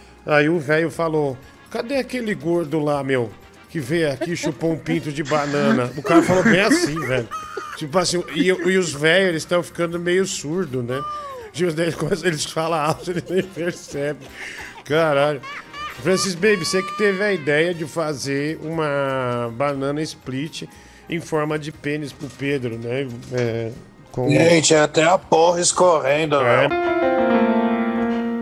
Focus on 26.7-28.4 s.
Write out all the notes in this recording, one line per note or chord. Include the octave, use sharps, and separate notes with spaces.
F4
E4
C4
A#3
A#3
A3
A#3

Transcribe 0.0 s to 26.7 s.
Aí o velho falou, cadê aquele gordo lá, meu? Que veio aqui e chupou um pinto de banana. O cara falou bem assim, velho. Tipo assim, e, e os velhos, eles estão ficando meio surdos, né? Tipo, eles falam alto, eles nem percebem. Caralho. Francis Baby, você que teve a ideia de fazer uma banana split em forma de pênis pro Pedro, né? É, com... Gente, é até a porra escorrendo, É, velho.